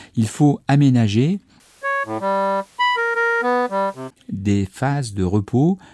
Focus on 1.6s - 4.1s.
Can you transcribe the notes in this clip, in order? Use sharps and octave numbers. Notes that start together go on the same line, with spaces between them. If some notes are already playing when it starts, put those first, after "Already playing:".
C#5
A2
G3
B5
A#4
A#4
B3
G3
C3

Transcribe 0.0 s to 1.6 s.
il faut aménager